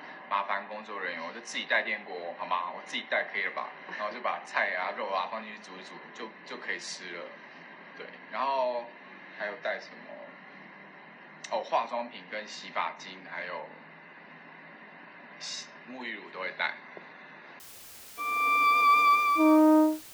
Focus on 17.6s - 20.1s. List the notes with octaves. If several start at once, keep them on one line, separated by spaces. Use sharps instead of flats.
D6
D#4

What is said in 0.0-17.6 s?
麻烦工作人员，我就自己带电锅，好吗？我自己带可以了吧？然后就把菜啊、肉啊放进去煮一煮，就就可以吃了。对，然后还有带什么？哦，化妆品跟洗发精，还有洗沐浴乳都会带。